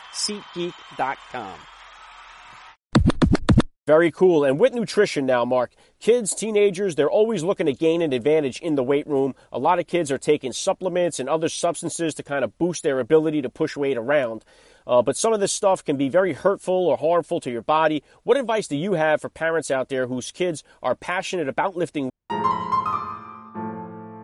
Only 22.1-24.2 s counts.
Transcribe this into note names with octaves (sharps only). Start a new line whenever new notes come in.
A2 F3 G#3 A#5
C6
B5
C6
D#6
D6
A2 F3 A3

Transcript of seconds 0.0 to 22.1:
SeatGeek.com. Very cool. And with nutrition now, Mark, kids, teenagers, they're always looking to gain an advantage in the weight room. A lot of kids are taking supplements and other substances to kind of boost their ability to push weight around. Uh, but some of this stuff can be very hurtful or harmful to your body. What advice do you have for parents out there whose kids are passionate about lifting